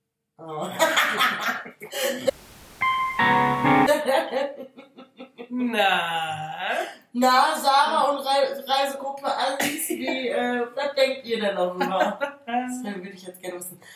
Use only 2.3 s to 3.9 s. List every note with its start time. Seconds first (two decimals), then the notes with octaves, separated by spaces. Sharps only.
2.82 C6
3.19 C#2 B3 B4 C#5 A#5
3.64 D3 C4 D4 G#4 A#4 C#5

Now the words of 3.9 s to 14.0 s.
Na, Na, Sarah und Re Reisegruppe Alice, wie, äh, was denkt ihr denn darüber? Das würde ich jetzt gerne wissen.